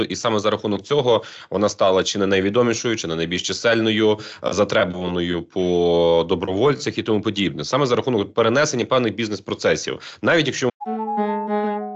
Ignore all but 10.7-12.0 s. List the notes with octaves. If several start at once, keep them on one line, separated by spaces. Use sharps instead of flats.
G#5
A3 F#5
A5
G#5
G#3
A5
G#3 G#5
F#5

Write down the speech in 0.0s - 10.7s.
і саме за рахунок цього вона стала чи не найвідомішою, чи не найбільш чисельною, е, затребуваною по добровольцях і тому подібне. Саме за рахунок перенесення певних бізнес-процесів, навіть якщо